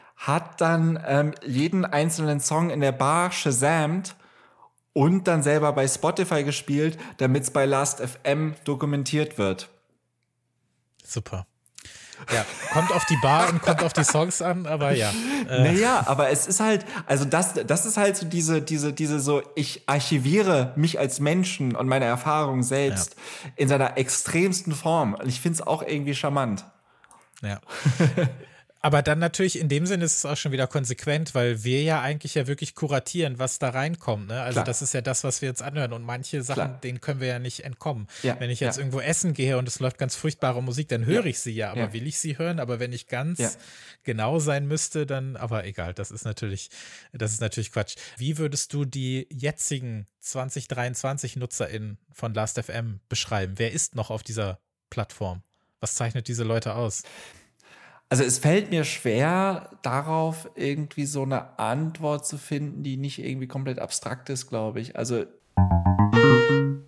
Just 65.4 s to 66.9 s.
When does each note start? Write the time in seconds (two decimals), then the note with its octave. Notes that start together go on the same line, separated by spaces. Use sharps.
65.57 F#2
65.71 F2
65.86 F#2
65.99 G#2
66.13 A#2 A#4
66.23 C#3
66.30 B2
66.49 C#3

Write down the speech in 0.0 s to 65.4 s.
hat dann ähm, jeden einzelnen Song in der Bar shazamt und dann selber bei Spotify gespielt, damit es bei Last.fm dokumentiert wird. Super. Ja, kommt auf die Bar und kommt auf die Songs an, aber ja. Äh. Naja, aber es ist halt, also das, das ist halt so diese, diese, diese so, ich archiviere mich als Menschen und meine Erfahrung selbst ja. in seiner extremsten Form. Und ich finde es auch irgendwie charmant. Ja. Aber dann natürlich in dem Sinne ist es auch schon wieder konsequent, weil wir ja eigentlich ja wirklich kuratieren, was da reinkommt. Ne? Also Klar. das ist ja das, was wir jetzt anhören. Und manche Sachen, Klar. denen können wir ja nicht entkommen. Ja. Wenn ich jetzt ja. irgendwo essen gehe und es läuft ganz furchtbare Musik, dann höre ja. ich sie ja. Aber will ich sie hören? Aber wenn ich ganz genau sein müsste, dann, aber egal, das ist natürlich, das ist natürlich Quatsch. Wie würdest du die jetzigen 2023 NutzerInnen von Last.fm beschreiben? Wer ist noch auf dieser Plattform? Was zeichnet diese Leute aus? Also es fällt mir schwer, darauf irgendwie so eine Antwort zu finden, die nicht irgendwie komplett abstrakt ist, glaube ich. Also